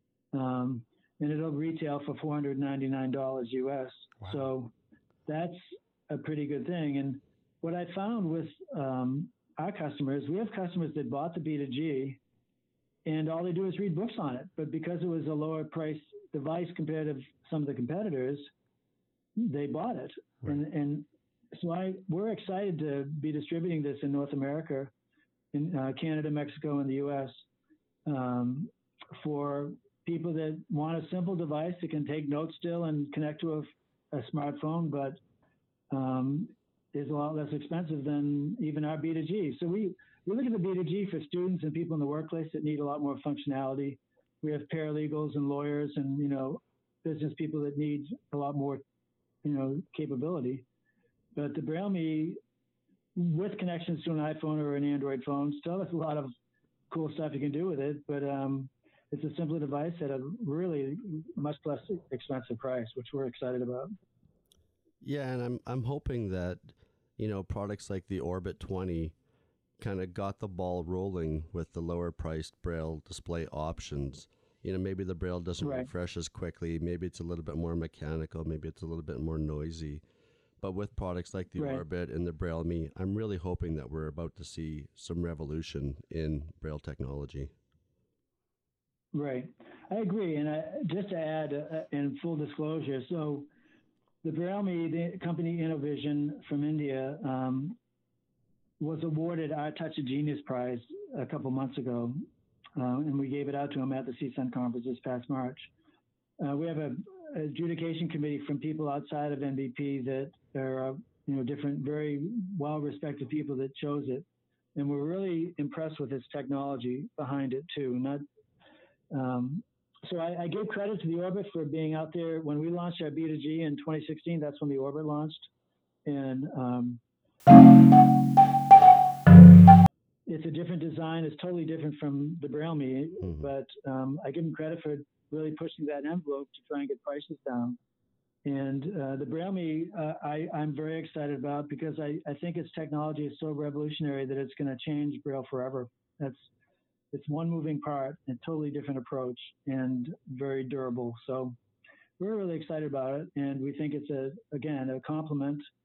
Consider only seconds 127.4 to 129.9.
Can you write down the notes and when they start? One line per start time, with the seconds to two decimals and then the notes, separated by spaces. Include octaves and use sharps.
127.47 C#3 F#3 A3 C4 D#4 F5
127.92 F#5
128.37 G5
128.71 G5
128.82 F#5
129.27 G2 D3 F3
129.68 G5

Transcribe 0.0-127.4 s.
Um, and it'll retail for $499 US. Wow. So that's a pretty good thing. And what I found with um, our customers, we have customers that bought the B2G and all they do is read books on it. But because it was a lower price device compared to some of the competitors, they bought it. Right. And, and so I, we're excited to be distributing this in North America, in uh, Canada, Mexico, and the U.S. Um, for people that want a simple device that can take notes still and connect to a, a smartphone, but um, is a lot less expensive than even our B2G. So we, we look at the B2G for students and people in the workplace that need a lot more functionality. We have paralegals and lawyers and, you know, business people that need a lot more, you know, capability. But the Braille Me, with connections to an iPhone or an Android phone, still has a lot of cool stuff you can do with it. But um, it's a simpler device at a really much less expensive price, which we're excited about. Yeah, and I'm I'm hoping that you know products like the Orbit 20 kind of got the ball rolling with the lower priced braille display options. You know, maybe the braille doesn't Right. refresh as quickly, maybe it's a little bit more mechanical, maybe it's a little bit more noisy. But with products like the Right. Orbit and the Braille Me, I'm really hoping that we're about to see some revolution in braille technology. Right. I agree. And I, just to add, uh, in full disclosure, so the Braille company Innovision from India, um, was awarded our Touch of Genius Prize a couple months ago, uh, and we gave it out to them at the CSUN conference this past March. Uh, we have a adjudication committee from people outside of NBP that are, uh, you know, different, very well-respected people that chose it, and we're really impressed with its technology behind it too. Not um, so I, I give credit to the Orbit for being out there. When we launched our B2G in 2016, that's when the Orbit launched, and um,